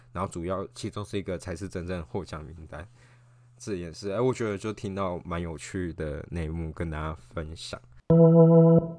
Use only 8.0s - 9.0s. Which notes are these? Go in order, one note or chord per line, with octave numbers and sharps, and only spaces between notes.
E3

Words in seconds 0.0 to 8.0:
然后主要其中是一个才是真正获奖名单。这件事，哎，我觉得就听到蛮有趣的内幕，跟大家分享。”